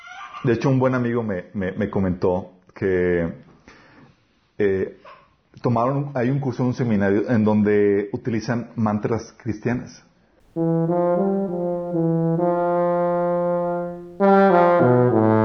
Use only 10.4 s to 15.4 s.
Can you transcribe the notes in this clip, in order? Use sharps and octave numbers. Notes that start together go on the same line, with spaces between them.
E3
F3
G3
F3
E3
F3
G3
F3
B2
A2